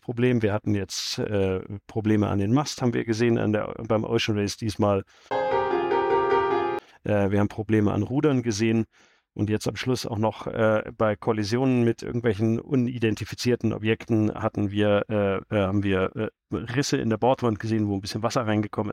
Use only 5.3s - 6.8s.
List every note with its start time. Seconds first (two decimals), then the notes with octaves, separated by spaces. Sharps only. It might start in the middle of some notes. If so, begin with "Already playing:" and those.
5.31 G#4 C5
5.51 G4 A#4
5.70 F4 G#4
5.91 G4 A#4
6.10 G4 A#4
6.30 G4 A#4
6.50 F4 G#4